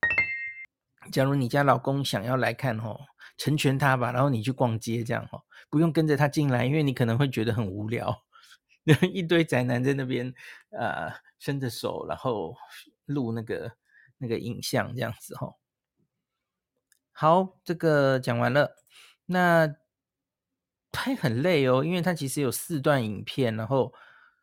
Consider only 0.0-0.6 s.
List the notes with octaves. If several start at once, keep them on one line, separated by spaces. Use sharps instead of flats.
A#6
E7
C7